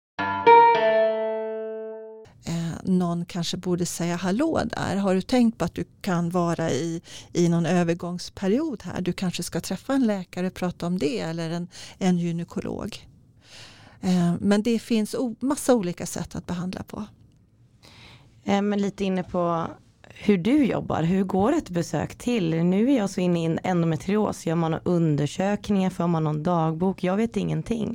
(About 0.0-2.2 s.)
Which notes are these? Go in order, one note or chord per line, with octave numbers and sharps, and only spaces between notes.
G2
A#4
A3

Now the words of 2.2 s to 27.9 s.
eh, någon kanske borde säga hallå där, har du tänkt på att du kan vara i, i någon övergångsperiod här, du kanske ska träffa en läkare och prata om det eller en, en gynekolog. Eh, men det finns massa olika sätt att behandla på. Eh, men lite inne på hur du jobbar, hur går ett besök till? Nu är jag så inne i en endometrios, gör man undersökningar, för man någon dagbok? Jag vet ingenting.